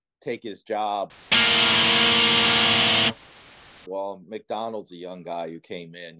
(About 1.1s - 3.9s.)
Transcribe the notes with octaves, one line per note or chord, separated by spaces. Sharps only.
A2 A#3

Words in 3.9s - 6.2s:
Well, Macdonald's a young guy who came in.